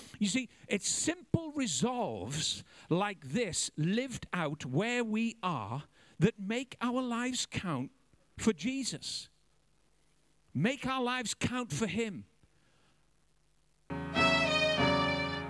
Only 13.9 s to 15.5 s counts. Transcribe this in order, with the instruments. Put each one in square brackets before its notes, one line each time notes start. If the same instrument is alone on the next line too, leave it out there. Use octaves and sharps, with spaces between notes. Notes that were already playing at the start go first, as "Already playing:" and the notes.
Already playing: [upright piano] E2 C#3 F#3
[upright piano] E2 C#3 F#3 [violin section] E5
[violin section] D#5
[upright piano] E2 C#3 F#3 [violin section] D5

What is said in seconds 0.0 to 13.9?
You see, it's simple resolves like this lived out where we are that make our lives count for Jesus. Make our lives count for Him